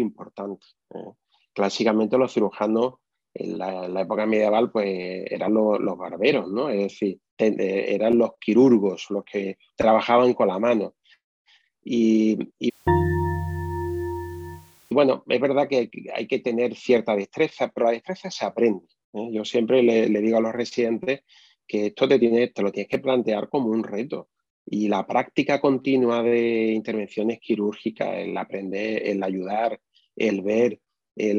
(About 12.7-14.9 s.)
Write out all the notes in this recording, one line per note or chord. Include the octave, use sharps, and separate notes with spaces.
F2 D#3 F4 A#5 A6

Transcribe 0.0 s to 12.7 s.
importante. ¿eh? Clásicamente los cirujanos en la, época medieval pues eran los, barberos, ¿no? Es decir, eran los quirúrgos los que trabajaban con la mano. Y,